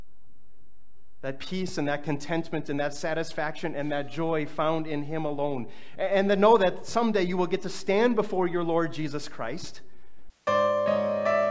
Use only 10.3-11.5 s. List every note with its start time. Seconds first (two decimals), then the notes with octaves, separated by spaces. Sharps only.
10.47 G#2 C5 D5
10.86 G#2 C#5 D#5
11.25 D5 E5